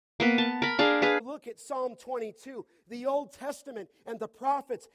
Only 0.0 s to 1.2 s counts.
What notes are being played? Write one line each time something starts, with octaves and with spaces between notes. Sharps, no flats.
A#3 B3 B4
A5
A#4 B5
D4 G#4 F5
G#4 B4 F5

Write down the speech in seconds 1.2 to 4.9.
look at Psalm 22. The Old Testament and the prophets